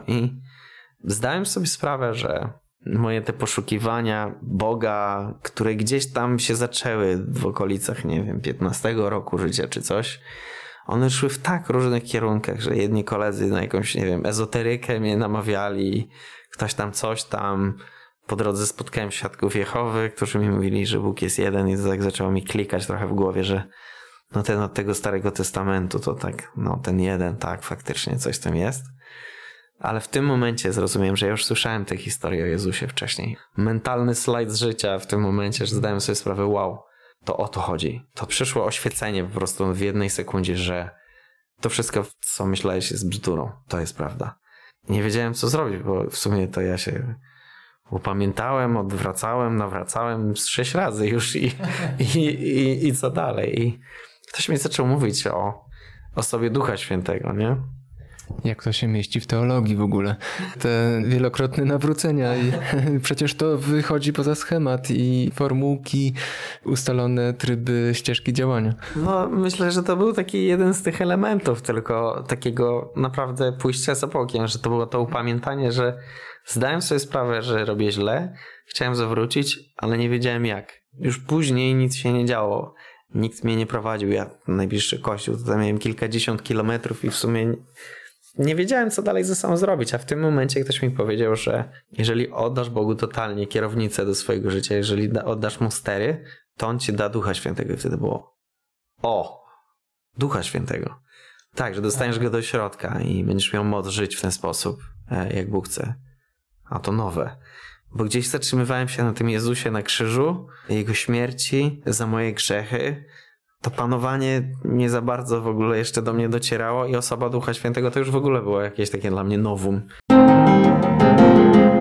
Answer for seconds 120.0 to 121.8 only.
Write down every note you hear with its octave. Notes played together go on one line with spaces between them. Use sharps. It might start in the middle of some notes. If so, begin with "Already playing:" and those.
D2 C4 D#4
D#3
G3
D#2
D#2
C3 G#3 C4
F3 A#3
F2 G#3
F2 G#3 C4